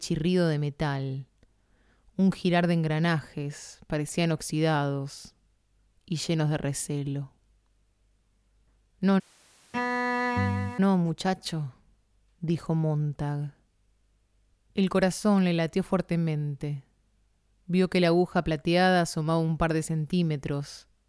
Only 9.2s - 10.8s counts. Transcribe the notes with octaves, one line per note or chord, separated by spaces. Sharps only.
B3
G2